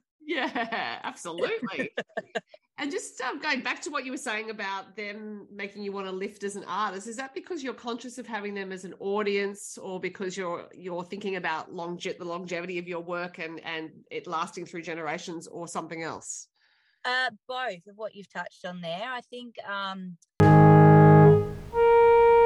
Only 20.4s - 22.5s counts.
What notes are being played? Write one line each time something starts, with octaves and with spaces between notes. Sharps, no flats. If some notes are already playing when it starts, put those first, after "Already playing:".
Already playing: G#2 D#3 G#4
A#4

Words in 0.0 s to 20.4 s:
Yeah absolutely. And just um, going back to what you were saying about them making you want to lift as an artist is that because you're conscious of having them as an audience or because you're you're thinking about longe- the longevity of your work and and it lasting through generations or something else? Uh both of what you've touched on there. I think um